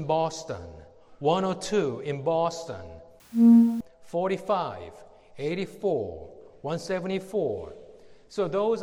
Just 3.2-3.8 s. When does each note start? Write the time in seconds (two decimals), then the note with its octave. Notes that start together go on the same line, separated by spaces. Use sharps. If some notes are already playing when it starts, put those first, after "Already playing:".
3.34 A#3